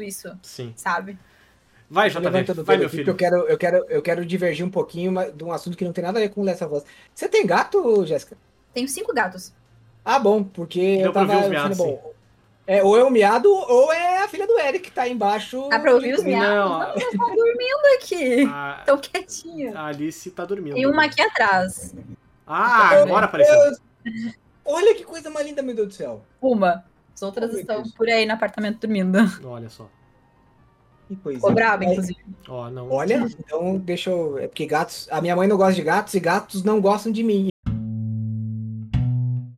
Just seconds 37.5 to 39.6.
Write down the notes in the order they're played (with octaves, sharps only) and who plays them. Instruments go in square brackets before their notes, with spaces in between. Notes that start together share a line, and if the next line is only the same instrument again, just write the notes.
[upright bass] A2
B2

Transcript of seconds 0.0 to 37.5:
isso, Sim. sabe? Vai, JV, levantando vai, meu aqui, filho. eu quero, eu, quero, eu quero divergir um pouquinho de um assunto que não tem nada a ver com Last of Us. Você tem gato, Jéssica? Tenho cinco gatos. Ah, bom, porque Deu eu pra tava ouvir os miados, achando bom. É, ou é o miado, ou é a filha do Eric que tá aí embaixo. Dá pra ouvir os miados? Não, Não, a, eu tô dormindo aqui. a- Tô quietinha. a Alice tá dormindo. Tem uma aqui atrás. Ah, agora apareceu. Deus! Olha que coisa mais linda, meu Deus do céu. Uma. As outras Oh, estão Deus. por aí no apartamento dormindo. Olha só. Que coisa. Ficou inclusive. Ó, não. Olha, então deixa eu. É porque gatos. A minha mãe não gosta de gatos e gatos não gostam de mim,